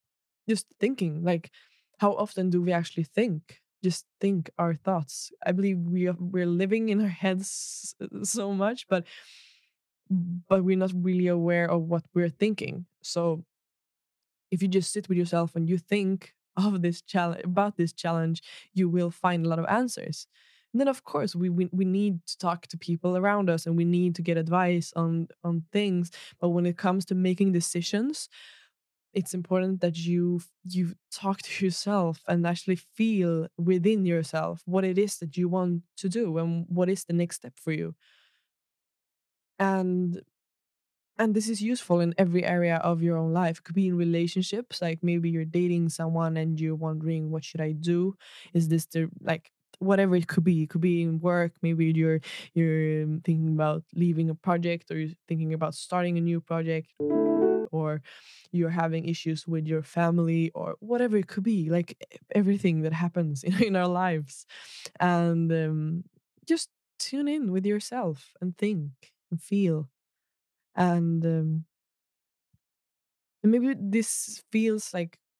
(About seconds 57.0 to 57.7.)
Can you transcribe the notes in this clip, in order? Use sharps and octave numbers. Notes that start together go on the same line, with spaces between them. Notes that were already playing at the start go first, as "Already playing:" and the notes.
Already playing: D3
A3 E4
E4
A3
F#4